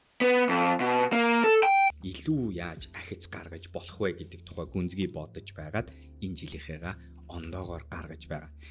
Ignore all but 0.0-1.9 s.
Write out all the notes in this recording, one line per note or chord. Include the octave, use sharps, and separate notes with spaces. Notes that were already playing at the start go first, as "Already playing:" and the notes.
B3
F2
B2
A#3
A4
G5